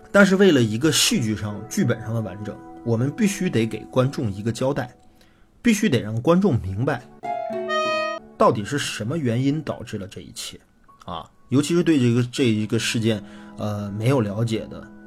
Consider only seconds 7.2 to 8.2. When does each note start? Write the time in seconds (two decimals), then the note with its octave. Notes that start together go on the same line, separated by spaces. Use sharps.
7.23 E5 F5 G#5
7.50 A3 F#4
7.69 D#5
7.85 E4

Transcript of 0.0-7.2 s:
但是为了一个戏剧上剧本上的完整。我们必须得给观众一个交代，必须得让观众明白